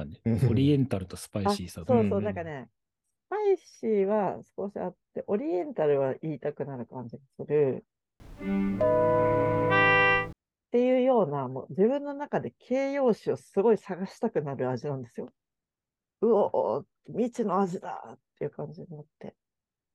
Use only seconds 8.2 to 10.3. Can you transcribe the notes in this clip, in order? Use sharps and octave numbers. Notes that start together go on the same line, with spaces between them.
G3 D4
A2 D3 E3 B4 D#5
G4